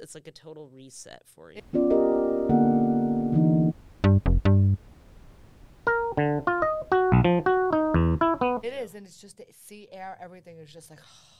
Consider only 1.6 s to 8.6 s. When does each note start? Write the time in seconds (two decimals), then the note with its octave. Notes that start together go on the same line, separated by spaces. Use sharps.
1.73 B3 C#4 F4 D5
1.90 G4 A#4 D#5
2.49 D3 A#3 B3 A4 F#5
3.32 D3 E3 D#4
4.04 G2
4.26 F1
4.45 G2
5.87 A#4
6.17 D3
6.47 F4
6.62 D#5
6.92 F#4
7.12 B1
7.24 F3
7.46 F#4
7.73 D#4
7.94 E2
8.21 E4
8.41 B3